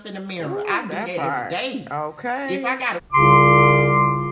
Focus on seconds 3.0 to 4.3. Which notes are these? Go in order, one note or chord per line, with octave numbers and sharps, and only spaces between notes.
C2 C#3 F4 C6 D6